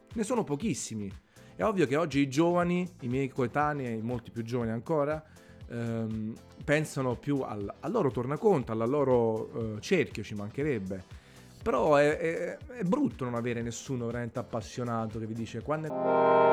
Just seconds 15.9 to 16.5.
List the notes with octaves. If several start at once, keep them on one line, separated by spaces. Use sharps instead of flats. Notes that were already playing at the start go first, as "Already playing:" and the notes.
Already playing: C3 F3 G#3 C4
A#4 C5